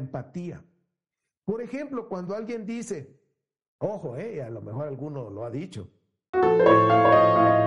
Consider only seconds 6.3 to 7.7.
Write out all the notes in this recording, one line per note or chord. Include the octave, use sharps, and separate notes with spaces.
F#4
F3 A4
C5
A2 C#5
A2 F5
C#5
F3 D#5
A2 F5
D#5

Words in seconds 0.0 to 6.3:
empatía. Por ejemplo, cuando alguien dice, ojo, eh, a lo mejor alguno lo ha dicho,